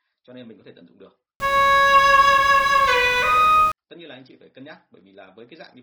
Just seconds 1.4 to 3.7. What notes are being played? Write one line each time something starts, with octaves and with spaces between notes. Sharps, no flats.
C#5
B4
D#5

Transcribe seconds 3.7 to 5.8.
Tất nhiên là anh chị phải cân nhắc bởi vì là với cái dạng như